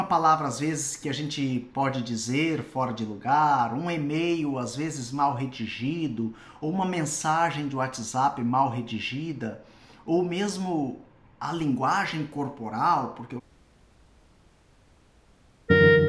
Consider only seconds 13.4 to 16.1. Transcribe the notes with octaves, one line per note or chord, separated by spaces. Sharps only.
F#2 D3 E3 A#4